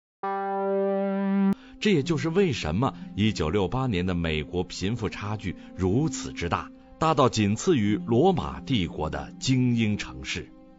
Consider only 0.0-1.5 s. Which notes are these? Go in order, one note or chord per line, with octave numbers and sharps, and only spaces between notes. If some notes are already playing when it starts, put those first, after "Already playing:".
G3